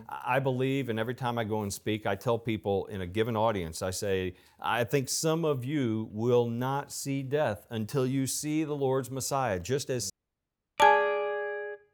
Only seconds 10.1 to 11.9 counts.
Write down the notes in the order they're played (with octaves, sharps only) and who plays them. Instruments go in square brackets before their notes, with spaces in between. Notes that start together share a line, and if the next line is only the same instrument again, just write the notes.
[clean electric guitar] G#4 D5 [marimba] G#5 A5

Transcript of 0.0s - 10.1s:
I I believe, and every time I go and speak, I tell people in a given audience, I say, I think some of you will not see death until you see the Lord's Messiah, just as mm.